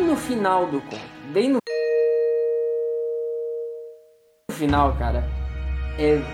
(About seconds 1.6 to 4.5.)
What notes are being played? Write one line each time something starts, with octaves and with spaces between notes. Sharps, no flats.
A#4 D#5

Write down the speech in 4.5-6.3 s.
final, cara, é,